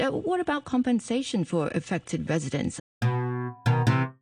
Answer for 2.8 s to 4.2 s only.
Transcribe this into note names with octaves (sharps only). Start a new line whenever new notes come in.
B2
B2 D#3
C3 E3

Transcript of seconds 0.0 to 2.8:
what about compensation for affected residents?